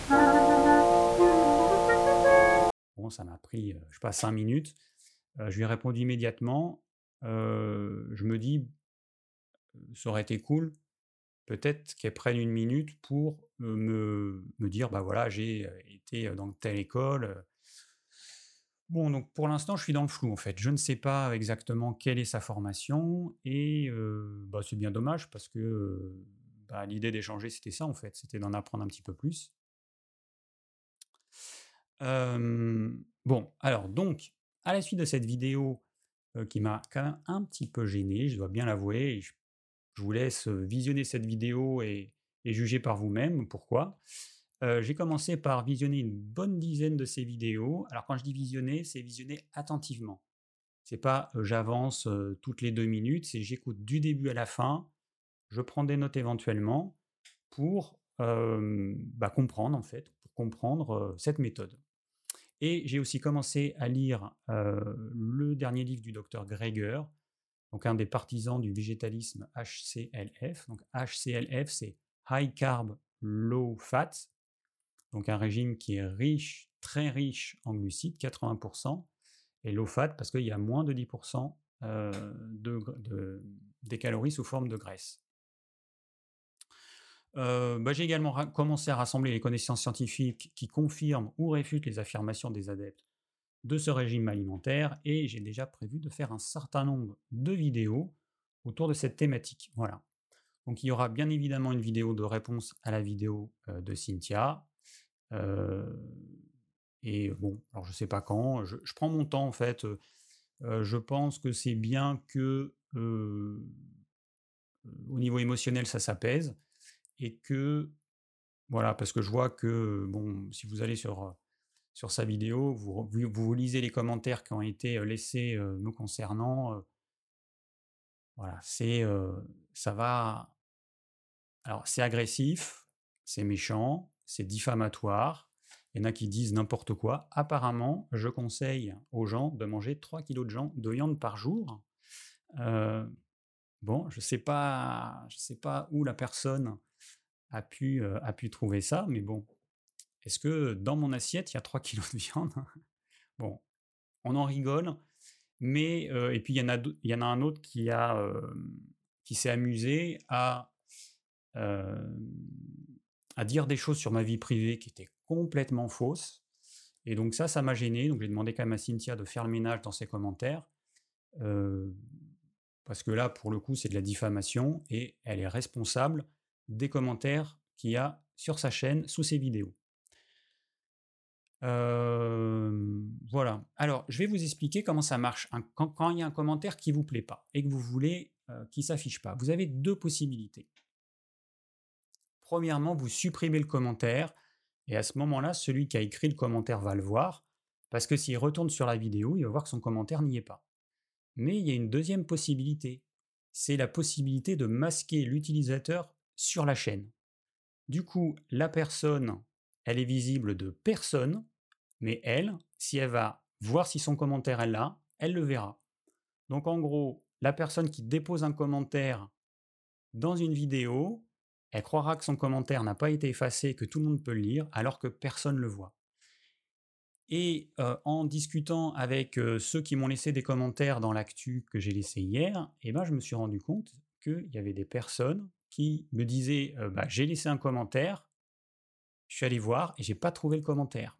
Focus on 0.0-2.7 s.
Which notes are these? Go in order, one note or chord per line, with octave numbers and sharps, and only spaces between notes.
A#2 F3 C#4 D4
C#4
D4
C#4
D4
C#4
D4
A#2 F3 F4
E4
D4
E4
G4
A#4
C#5
A2 F3 C#5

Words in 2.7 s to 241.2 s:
Bon, ça m'a pris, euh, je sais pas, cinq minutes. Euh, je lui ai répondu immédiatement. je me dis, ça aurait été cool, peut-être qu'elle prenne une minute pour me, me dire, bah voilà, j'ai été dans telle école, Bon, donc pour l'instant, je suis dans le flou en fait. Je ne sais pas exactement quelle est sa formation et euh, bah, c'est bien dommage parce que euh, bah, l'idée d'échanger, c'était ça en fait, c'était d'en apprendre un petit peu plus. Euh, bon, alors donc, à la suite de cette vidéo qui m'a quand même un petit peu gêné, je dois bien l'avouer, je, vous laisse visionner cette vidéo et juger par vous-même pourquoi. Euh, j'ai commencé par visionner une bonne dizaine de ces vidéos. Alors quand je dis visionner, c'est visionner attentivement. C'est pas euh, j'avance euh, toutes les deux minutes, c'est j'écoute du début à la fin, je prends des notes éventuellement pour bah, comprendre en fait, pour comprendre cette méthode. Et j'ai aussi commencé à lire le dernier livre du docteur Greger, donc un des partisans du végétalisme HCLF. Donc HCLF, c'est High Carb Low Fat donc un régime qui est riche, très riche en glucides, 80%, et low fat parce qu'il y a moins de 10% euh, de, des calories sous forme de graisse. Euh, bah, j'ai également commencé à rassembler les connaissances scientifiques qui confirment ou réfutent les affirmations des adeptes de ce régime alimentaire et j'ai déjà prévu de faire un certain nombre de vidéos autour de cette thématique. Voilà. Donc il y aura bien évidemment une vidéo de réponse à la vidéo euh, de Cynthia, et bon, alors je sais pas quand, je, prends mon temps en fait. Euh, je pense que c'est bien que euh, au niveau émotionnel ça s'apaise et que voilà, parce que je vois que bon, si vous allez sur sur sa vidéo, vous, vous, lisez les commentaires qui ont été laissés me concernant. voilà, c'est ça va. Alors c'est agressif, c'est méchant, c'est diffamatoire. Il y en a qui disent n'importe quoi. Apparemment, je conseille aux gens de manger 3 kg de, de viande par jour. Euh, bon, je ne sais, pas, sais pas où la personne a pu, euh, a pu trouver ça, mais bon. Est-ce que dans mon assiette, il y a 3 kg de viande? Bon, on en rigole. Mais, euh, et puis il y, en a, y en a un autre qui, a, qui s'est amusé à à dire des choses sur ma vie privée qui étaient complètement fausses. Et donc ça, ça m'a gêné. Donc j'ai demandé quand même à Cynthia de faire le ménage dans ses commentaires. Euh, parce que là, pour le coup, c'est de la diffamation et elle est responsable des commentaires qu'il y a sur sa chaîne sous ses vidéos. Euh, voilà. Alors, je vais vous expliquer comment ça marche quand, il y a un commentaire qui vous plaît pas et que vous voulez euh, qu'il s'affiche pas. Vous avez deux possibilités. Premièrement, vous supprimez le commentaire, et à ce moment-là, celui qui a écrit le commentaire va le voir, parce que s'il retourne sur la vidéo, il va voir que son commentaire n'y est pas. Mais il y a une deuxième possibilité, c'est la possibilité de masquer l'utilisateur sur la chaîne. Du coup, la personne, elle est visible de personne, mais elle, si elle va voir si son commentaire est là, elle le verra. Donc en gros, la personne qui dépose un commentaire dans une vidéo, elle croira que son commentaire n'a pas été effacé, que tout le monde peut le lire, alors que personne ne le voit. Et euh, en discutant avec euh, ceux qui m'ont laissé des commentaires dans l'actu que j'ai laissé hier, eh ben, je me suis rendu compte qu'il y avait des personnes qui me disaient euh, bah, j'ai laissé un commentaire, je suis allé voir et j'ai pas trouvé le commentaire.